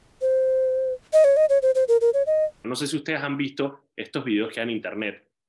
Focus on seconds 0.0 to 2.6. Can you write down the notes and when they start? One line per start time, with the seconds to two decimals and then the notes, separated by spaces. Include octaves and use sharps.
0.21 C5
1.13 D#5
1.24 C#5
1.37 D#5
1.49 C#5
1.62 C5
1.75 C5
1.88 A#4
2.01 A#4
2.14 C#5
2.27 D#5